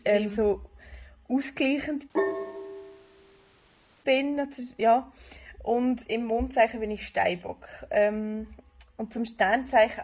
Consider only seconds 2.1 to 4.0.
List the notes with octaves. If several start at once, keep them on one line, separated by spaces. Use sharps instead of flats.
D#4 E4 G4 E5